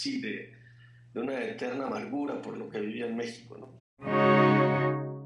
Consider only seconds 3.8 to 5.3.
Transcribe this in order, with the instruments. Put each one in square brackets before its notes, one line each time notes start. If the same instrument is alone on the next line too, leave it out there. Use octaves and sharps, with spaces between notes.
[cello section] C#3 G#3 D#4 F#4 C#5